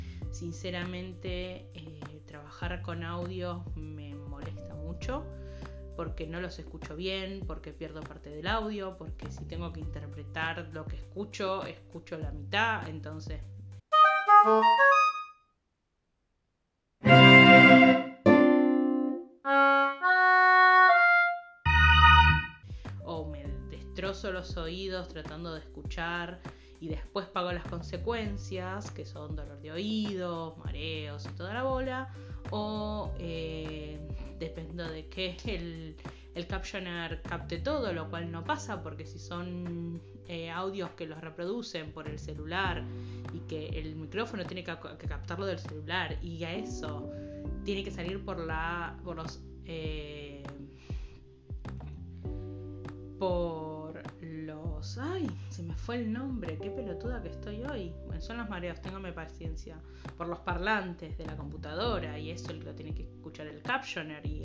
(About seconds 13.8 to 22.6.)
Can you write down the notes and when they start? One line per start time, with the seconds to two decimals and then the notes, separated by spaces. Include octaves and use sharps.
13.93 D#5
14.04 G5
14.28 G#4
14.45 A3
14.62 A#5
14.79 C#5
14.92 D#6
17.06 C3 G3 C4 E4 C5 F5
18.26 C4 D4 F4 D5
19.47 C#4
20.03 F#4
20.89 F5
21.66 D#2 A#5 D#6 F#6